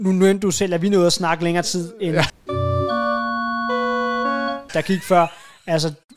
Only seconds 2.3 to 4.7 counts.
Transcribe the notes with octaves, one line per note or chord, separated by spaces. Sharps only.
F#2 B2 D5
A#3 C#6 F#6
B4
C#4